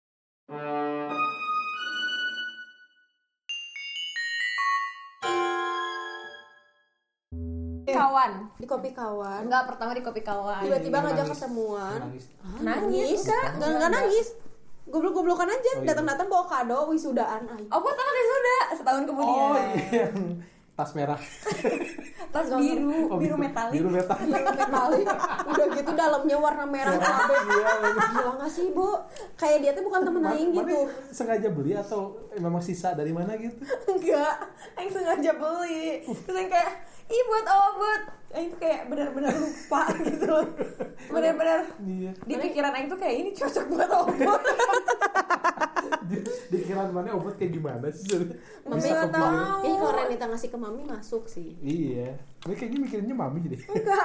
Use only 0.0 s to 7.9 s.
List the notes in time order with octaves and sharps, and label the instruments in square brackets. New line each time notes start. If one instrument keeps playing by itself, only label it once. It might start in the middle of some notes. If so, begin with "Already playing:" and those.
[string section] D3
D#6
F#6
[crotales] F7
C#7
F#7
A#6
B6
C#6
[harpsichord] F4 F#4 G5 [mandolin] A4 A#4 D5 [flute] C6 [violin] G#6
[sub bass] E2